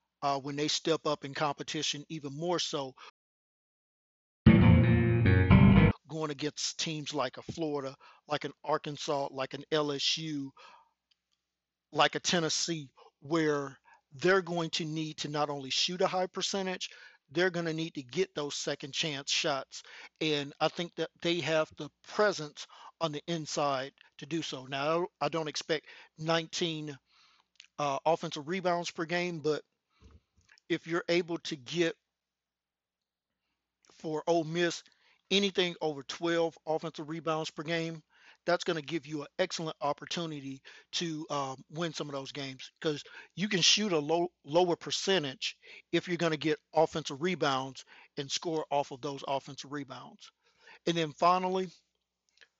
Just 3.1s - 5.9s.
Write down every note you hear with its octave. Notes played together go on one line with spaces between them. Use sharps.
A2 E3 G3
F2 A#2 E3 F3
A#2
F#2
F#1 B1 G3
G#1 D#3 E3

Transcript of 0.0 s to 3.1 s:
uh, when they step up in competition, even more so